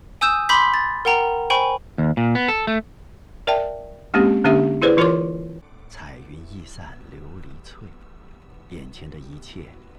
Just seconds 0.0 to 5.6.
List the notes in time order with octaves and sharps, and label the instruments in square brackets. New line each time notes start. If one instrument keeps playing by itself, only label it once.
[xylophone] G#5 D#6 E6 G6 E7
B5 C6 D6 G6 B6
A6
A#4 F#5 G5 A#5
C5 G5 G#5 B5 C#6
[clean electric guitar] D#2
A#2
B3
A4
A3
[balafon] A#4 D5 E5 G5 A5
G#3 A#3 C4 C#4 G4
D3 A#3 C#4 D4 G4 E5
E4 G#4 B4 C5 D5
E3 F4 A#4 C#5 C6 D6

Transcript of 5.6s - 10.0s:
彩云易散琉璃脆。眼前的一切，